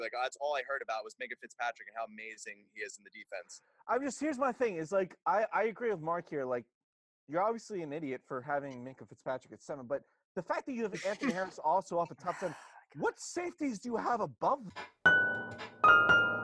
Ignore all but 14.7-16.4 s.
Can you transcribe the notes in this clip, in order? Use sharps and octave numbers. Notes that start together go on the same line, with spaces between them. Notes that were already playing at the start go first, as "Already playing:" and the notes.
F#6
D#6
F6
F6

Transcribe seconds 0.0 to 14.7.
like that's all I heard about was Minkah Fitzpatrick and how amazing he is in the defense. I'm just. Here's my thing. Is like I. I agree with Mark here. Like, you're obviously an idiot for having Minkah Fitzpatrick at seven, but the fact that you have Anthony Harris also off the top ten. What safeties do you have above